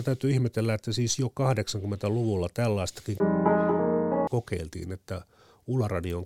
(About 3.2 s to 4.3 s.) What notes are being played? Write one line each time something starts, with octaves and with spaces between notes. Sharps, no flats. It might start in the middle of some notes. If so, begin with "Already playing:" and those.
Already playing: F2 D#3 G3 G#3
G#3
G#3
A#3
C#4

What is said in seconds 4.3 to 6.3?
kokeiltiin, että Ularadion